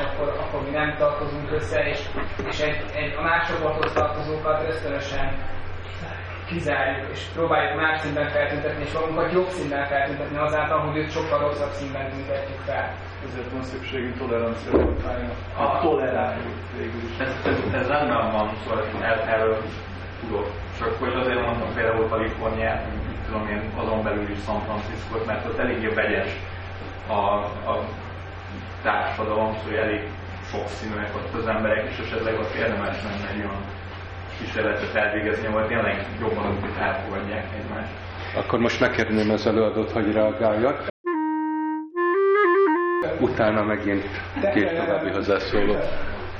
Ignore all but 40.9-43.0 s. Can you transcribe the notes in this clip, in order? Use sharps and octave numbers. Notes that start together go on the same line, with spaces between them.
F4
D#4
F4
G4
G#4
F4
G4
D#4
F4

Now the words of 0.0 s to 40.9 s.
akkor, akkor mi nem tartozunk össze, és, és egy, egy, a más csoporthoz tartozókat ösztönösen kizárjuk, és próbáljuk más szinten feltüntetni, és magunkat jobb szinten feltüntetni azáltal, hogy őt sokkal rosszabb színben tüntetjük fel. Ezért van szükségünk tolerancia A toleráljuk végül Ez, ez, ez rendben van, szóval el, erről tudok. Csak hogy azért mondtam például Kaliforniát, tudom én, azon belül is San Francisco, mert ott eléggé vegyes a, a társadalom, szóval elég sokszínűek ott az emberek, és esetleg ott érdemes lenne egy olyan kísérletet elvégezni, ahol tényleg jobban úgy elfogadják egymást. Akkor most megkérném az előadót, hogy reagáljon,